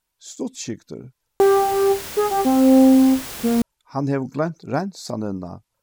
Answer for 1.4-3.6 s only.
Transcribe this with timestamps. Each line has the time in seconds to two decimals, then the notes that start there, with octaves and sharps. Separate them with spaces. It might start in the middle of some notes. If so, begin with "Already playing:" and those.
Already playing: G4
2.17 G#4
2.31 G4
2.45 C4
3.43 A#3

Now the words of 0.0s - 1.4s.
stutskiktur.